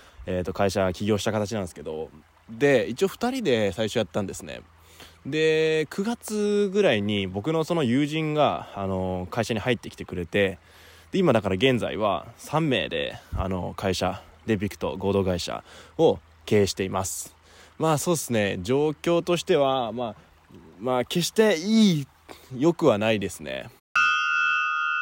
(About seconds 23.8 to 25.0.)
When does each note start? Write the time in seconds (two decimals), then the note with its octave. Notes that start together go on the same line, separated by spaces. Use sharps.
23.96 D#6 F6 F#6 E7